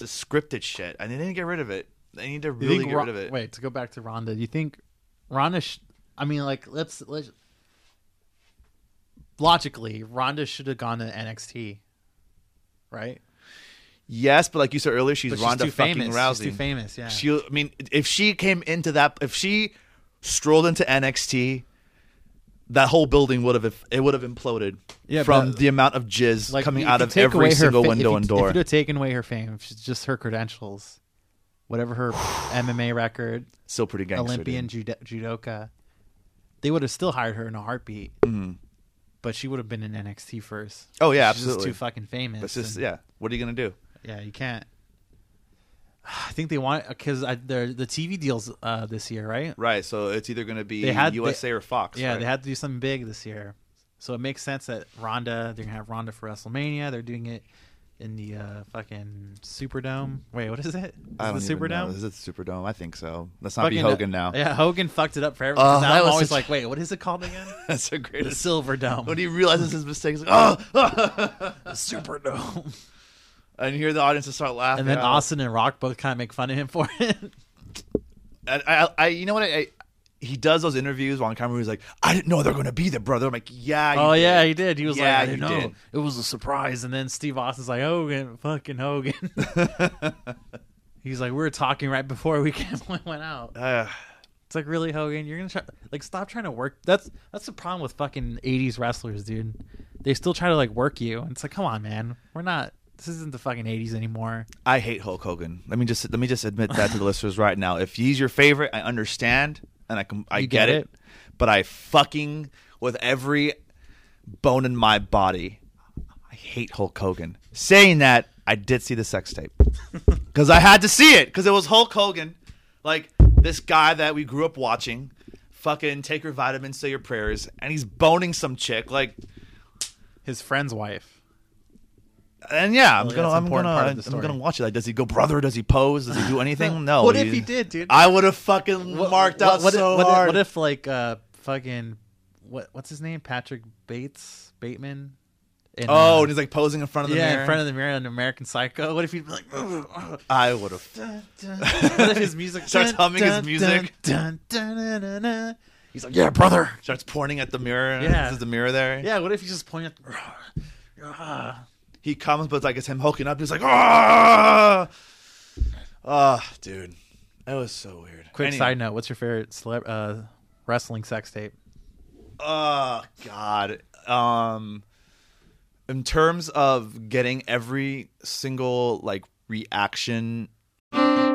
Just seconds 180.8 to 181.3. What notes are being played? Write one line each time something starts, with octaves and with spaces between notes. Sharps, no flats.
C4 D4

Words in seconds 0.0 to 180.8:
the scripted shit, and they didn't get rid of it. They need to really get Ron- rid of it. Wait, to go back to Ronda, do you think Ronda? Sh- I mean, like, let's let's logically, Ronda should have gone to NXT, right? Yes, but like you said earlier, she's But Ronda she's fucking famous. Rousey. She's too famous. Yeah. She, I mean, if she came into that, if she strolled into NXT, that whole building would have it would have imploded Yeah, from but- the amount of jizz like coming out of every single fa- window if and door. If you'd have taken away her fame, just her credentials, whatever her MMA record, Still pretty gangster. Olympian dude. judoka, they would have still hired her in a heartbeat. Mhm. But she would have been in NXT first. Oh yeah, She's just absolutely. too fucking famous. But just and- yeah. What are you gonna do? Yeah, you can't. I think they want because the TV deals uh, this year, right? Right. So it's either gonna be They had- USA or Fox. Yeah, right? they had to do something big this year, so it makes sense that Ronda they're gonna have Ronda for WrestleMania. They're doing it in the uh, fucking Superdome. Wait, what is it? Is I it don't the even know. Superdome? Is it the Superdome? I think so. Let's not be Fucking, uh, Hogan now. Yeah, Hogan fucked it up for everyone. Oh, now that I'm was always such- like, wait, what is it called again? That's the the greatest. Silver Dome. When he realizes his mistake, he's like, oh, the Superdome. and you hear the audience just start laughing. and then. Austin and Rock both kind of make fun of him for it. I, I, I, you know what? I, he does those interviews while on camera. He's like, I didn't know they're going to be there, brother. I'm like, yeah. oh yeah, he did. He was Yeah, like, I didn't you know. did. It was a surprise. And then Steve Austin's like, Hogan, fucking Hogan. He's like, we were talking right before we came, went out. Uh, It's like, really, Hogan? You're gonna try like stop trying to work. That's that's the problem with fucking '80s wrestlers, dude. They still try to like work you, and it's like, come on, man. We're not. This isn't the fucking '80s anymore. I hate Hulk Hogan. Let me just let me just admit that to the listeners right now. If he's your favorite, I understand and I can I get, get it. it. But I fucking with every bone in my body, I hate Hulk Hogan. Saying that, I did see the sex tape because I had to see it because it was Hulk Hogan, like this guy that we grew up watching. Fucking take your vitamins, say your prayers, and he's boning some chick. Like, His friend's wife. And yeah, I'm Well, gonna, that's I'm important gonna, part of the I'm gonna watch it. Like, does he go brother? Does he pose? Does he do anything? No. What if he did, dude? I would have fucking marked out what, so if, what, hard. What if like uh fucking what what's his name? Patrick Bates Bateman. In, oh, uh, and he's like posing in front of the yeah, mirror. in front of the mirror in American Psycho. What if he'd be like. I would have. what if his music Starts humming his music. Dun, dun, dun, dun, dun. He's like, yeah, brother. Starts pointing at the mirror. Yeah. Is the mirror there? Yeah, what if he's just pointing at? He comes, but it's like it's him hulking up. He's like, ah, ah, dude, that was so weird. Quick Anyway. side note: What's your favorite celeb- uh, wrestling sex tape? Oh God. Um in terms of getting every single like reaction